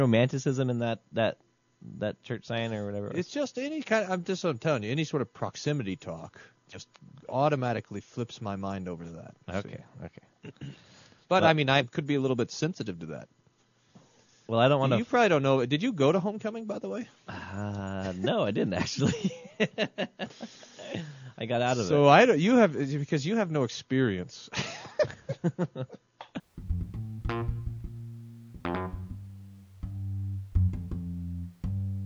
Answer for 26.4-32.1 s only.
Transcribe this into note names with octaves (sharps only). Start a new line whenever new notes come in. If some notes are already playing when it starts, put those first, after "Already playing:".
F#2
F2
G2
A2
A2
A#2
A#2
A#2
A#2
E2
F2
F#2
F#2
G2
G2
F#2
F2
F2
G2